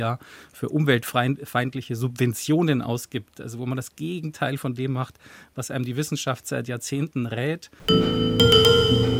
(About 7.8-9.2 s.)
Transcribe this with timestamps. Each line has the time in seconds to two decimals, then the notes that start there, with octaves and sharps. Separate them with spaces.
7.88 A1 A2 F#3 B3 A4
8.40 F1 F2 C3 A#4
8.52 A4
8.65 A#4
8.90 C2 A#2 G3 C4